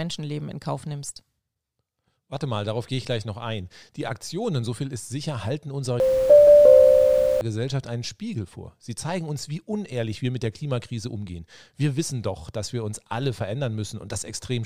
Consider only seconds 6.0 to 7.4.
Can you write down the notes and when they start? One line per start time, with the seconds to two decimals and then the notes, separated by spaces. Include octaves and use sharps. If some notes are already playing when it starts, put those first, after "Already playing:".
Already playing: C5
6.30 D5
6.47 D5
6.65 C5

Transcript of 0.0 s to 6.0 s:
Menschenleben in Kauf nimmst. Warte mal, darauf gehe ich gleich noch ein. Die Aktionen, so viel ist sicher, halten unserer